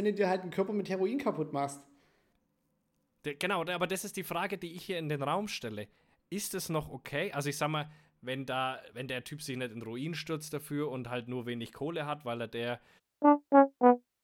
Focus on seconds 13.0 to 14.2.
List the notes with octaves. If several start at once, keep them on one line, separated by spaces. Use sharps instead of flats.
D4
C#4
B3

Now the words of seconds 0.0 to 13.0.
wenn du dir halt einen Körper mit Heroin kaputt machst. Genau, aber das ist die Frage, die ich hier in den Raum stelle. Ist es noch okay? Also ich sag mal, wenn da, wenn der Typ sich nicht in Ruin stürzt dafür und halt nur wenig Kohle hat, weil er der